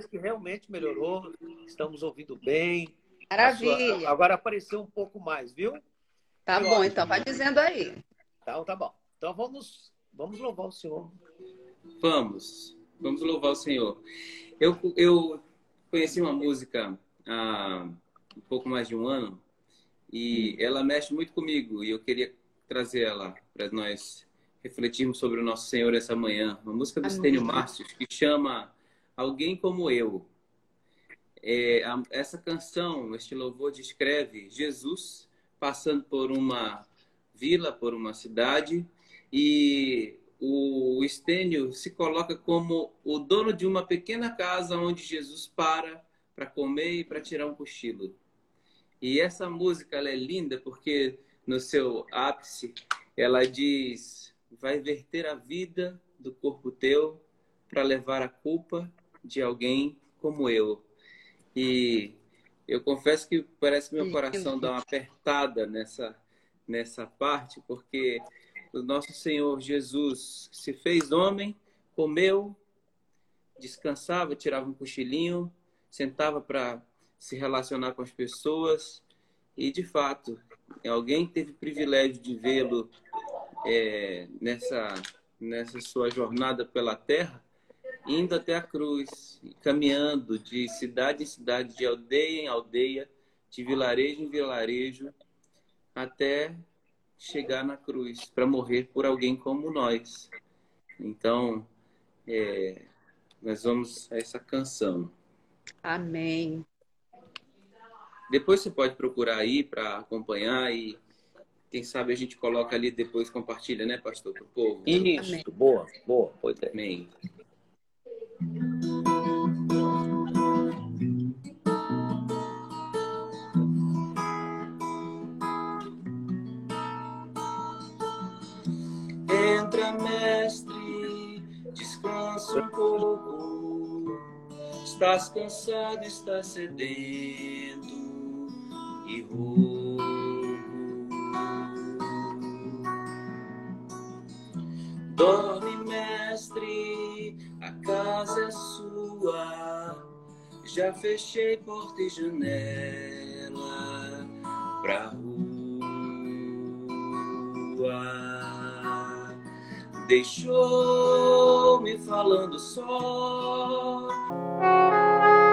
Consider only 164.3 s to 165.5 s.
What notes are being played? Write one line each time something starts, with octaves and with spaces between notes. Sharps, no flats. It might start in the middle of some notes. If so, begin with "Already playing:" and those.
Already playing: C#3 F3
F#4
G#4
G#4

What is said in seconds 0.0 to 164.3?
Que realmente melhorou, estamos ouvindo bem. Maravilha. Sua... Agora apareceu um pouco mais, viu? Tá bom, ótimo. então vai dizendo aí. Então tá bom. Então vamos, vamos louvar o Senhor. Vamos, vamos louvar o Senhor. Eu, eu conheci uma música há um pouco mais de um ano e ela mexe muito comigo e eu queria trazer ela para nós refletirmos sobre o nosso Senhor essa manhã. Uma música do Estênio Márcio que chama Alguém Como Eu. É, a, essa canção, este louvor descreve Jesus passando por uma vila, por uma cidade e o Estênio se coloca como o dono de uma pequena casa onde Jesus para para comer e para tirar um cochilo. E essa música é linda porque no seu ápice ela diz: vai verter a vida do corpo teu para levar a culpa de alguém como eu. E eu confesso que parece que meu coração dá uma apertada nessa nessa parte, porque o nosso Senhor Jesus se fez homem, comeu, descansava, tirava um cochilinho, sentava para se relacionar com as pessoas e, de fato, alguém teve o privilégio de vê-lo é, nessa, nessa sua jornada pela terra, indo até a cruz, caminhando de cidade em cidade, de aldeia em aldeia, de vilarejo em vilarejo, até chegar na cruz para morrer por alguém como nós. Então, é, nós vamos a essa canção. Amém. Depois você pode procurar aí para acompanhar e quem sabe a gente coloca ali depois compartilha, né, pastor, para o povo. Isso, Amém. boa, boa, pois é. Amém. descansa um pouco. Estás cansado, estás sedento e rouco. Dorme, mestre, a casa é sua. Já fechei porta e janela pra rua. Deixou-me falando só,